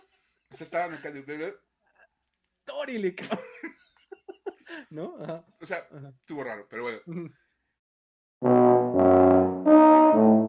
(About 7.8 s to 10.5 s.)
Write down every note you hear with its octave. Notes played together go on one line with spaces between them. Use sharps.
B2
F#2
D#4
A2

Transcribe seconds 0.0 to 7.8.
Se estaban acá de... Tori, ¿No? O sea, estuvo raro, pero bueno.